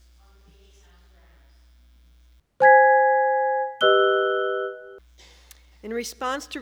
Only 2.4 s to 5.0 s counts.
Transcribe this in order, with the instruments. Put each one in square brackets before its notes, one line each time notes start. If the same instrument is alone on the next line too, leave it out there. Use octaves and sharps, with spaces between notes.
[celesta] C5 G#5 G#6 B6
G4 B4 D#5 E6 F#6 G7